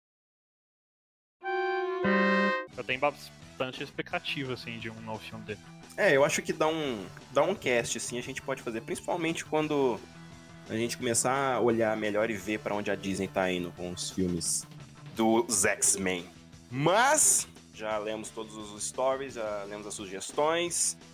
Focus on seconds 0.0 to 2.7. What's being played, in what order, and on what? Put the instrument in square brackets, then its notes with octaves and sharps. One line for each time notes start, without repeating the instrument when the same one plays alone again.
[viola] F4 F#4 [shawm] G5
[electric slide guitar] G3 [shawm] D#4 [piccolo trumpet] C5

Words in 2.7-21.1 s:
eu tenho bastante expectativa assim de um novo filme dele. É, eu acho que dá um, dá um cast, assim, a gente pode fazer, principalmente quando a gente começar a olhar melhor e ver pra onde a Disney tá indo com os filmes dos X-Men. Mas, já lemos todos os stories, já lemos as sugestões,